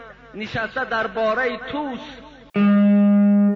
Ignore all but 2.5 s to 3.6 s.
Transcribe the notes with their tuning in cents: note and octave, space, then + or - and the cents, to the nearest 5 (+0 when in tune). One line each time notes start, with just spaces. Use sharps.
G#3 -35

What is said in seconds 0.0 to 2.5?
نشسته در باره توس